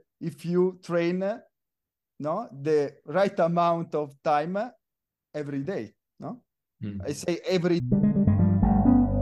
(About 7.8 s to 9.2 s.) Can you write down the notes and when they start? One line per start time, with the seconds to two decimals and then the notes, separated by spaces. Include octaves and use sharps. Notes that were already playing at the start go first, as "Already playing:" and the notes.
Already playing: B2
7.91 D3 G3
8.03 G#3
8.16 G3
8.27 G2 G#3
8.39 F3 G3
8.62 G1 G3 A3
8.85 B3 C#4